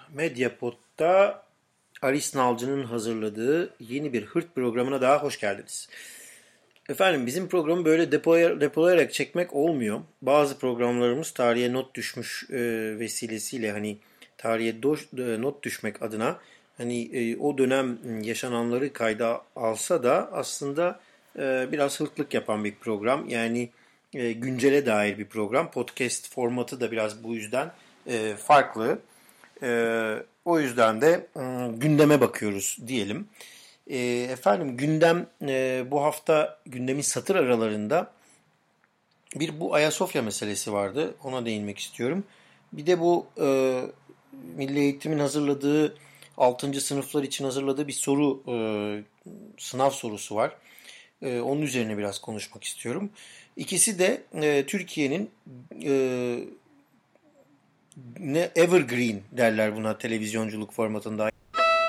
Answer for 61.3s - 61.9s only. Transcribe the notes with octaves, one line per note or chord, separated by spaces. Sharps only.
E5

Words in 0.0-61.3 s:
Medyapod'da Aris Nalcı'nın hazırladığı yeni bir hırt programına daha hoş geldiniz. Efendim bizim programı böyle depolayarak çekmek olmuyor. Bazı programlarımız tarihe not düşmüş e, vesilesiyle hani tarihe do, e, not düşmek adına hani e, o dönem yaşananları kayda alsa da aslında e, biraz hırtlık yapan bir program. Yani e, güncele dair bir program. Podcast formatı da biraz bu yüzden e, farklı. E, o yüzden de e, gündeme bakıyoruz diyelim. E, efendim gündem e, bu hafta gündemin satır aralarında bir bu Ayasofya meselesi vardı. Ona değinmek istiyorum. Bir de bu e, Milli Eğitim'in hazırladığı 6. sınıflar için hazırladığı bir soru e, sınav sorusu var. E, onun üzerine biraz konuşmak istiyorum. İkisi de e, Türkiye'nin e, ne evergreen derler buna televizyonculuk formatında.